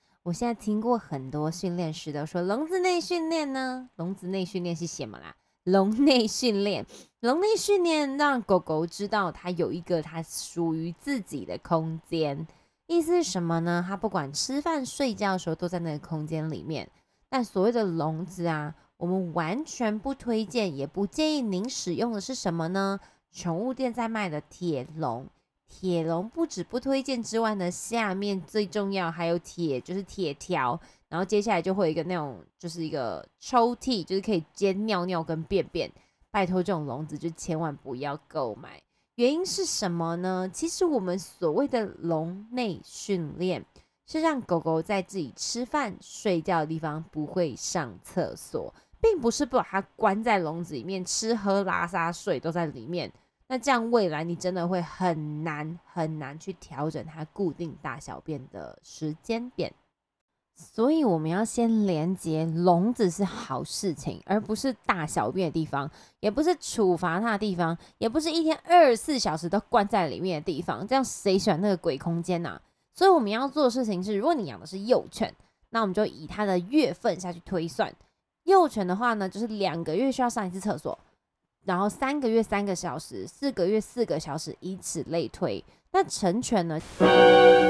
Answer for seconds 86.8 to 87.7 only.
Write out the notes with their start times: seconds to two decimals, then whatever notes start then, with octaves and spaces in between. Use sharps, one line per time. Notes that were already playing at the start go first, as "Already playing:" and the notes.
87.01 F#3 D#4 F#4 B4 C#5 F#5 G5